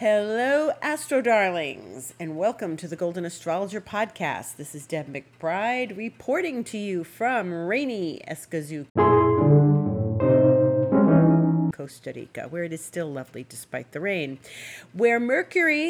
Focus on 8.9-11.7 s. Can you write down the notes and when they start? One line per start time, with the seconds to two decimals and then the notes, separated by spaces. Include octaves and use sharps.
8.96 F#2 A#2 E4 G#4 C6
9.37 D3 G3 D4
9.86 F#2 A2
10.20 A2 C3 D#4 C5
10.92 G3 G#3 C4 C#4
11.07 E3 C#4 D#4